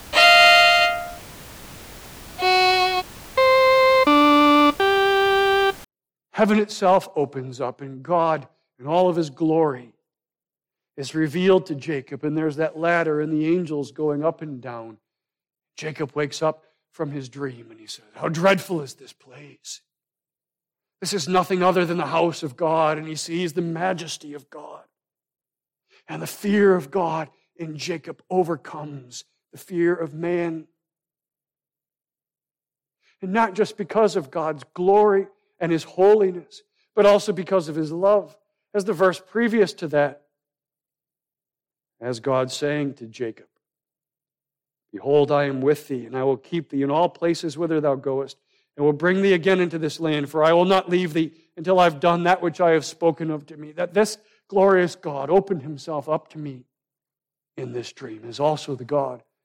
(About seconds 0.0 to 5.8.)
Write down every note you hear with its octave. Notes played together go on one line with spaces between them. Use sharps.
D#5 F5
F#4
C5
D4
G4